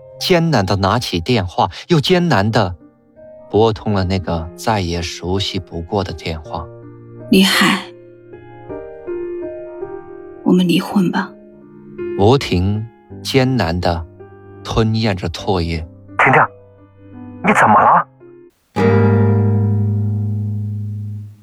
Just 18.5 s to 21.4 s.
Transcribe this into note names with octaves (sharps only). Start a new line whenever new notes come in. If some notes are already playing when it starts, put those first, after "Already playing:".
G#2 G3 A#3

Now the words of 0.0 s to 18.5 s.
艰难地拿起电话，又艰难地拨通了那个再也熟悉不过的电话。李海，我们离婚吧。吴婷艰难的吞咽着唾液。婷婷，你怎么了？